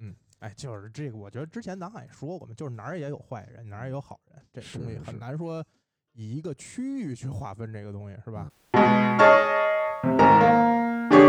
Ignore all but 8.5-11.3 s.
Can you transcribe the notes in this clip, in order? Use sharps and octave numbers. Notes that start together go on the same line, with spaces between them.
B2 G#3
G#4 C#5 D#5 A5 C#6 F6
C3
G#2 D#3 A#4 A#5
A#3
D3 D4 G4 G#4 C#5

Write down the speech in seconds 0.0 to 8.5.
嗯，哎，就是这个，我觉得之前咱俩也说过嘛，就是哪儿也有坏人，哪儿也有好人，这是东西很难说以一个区域去划分这个东西，是吧？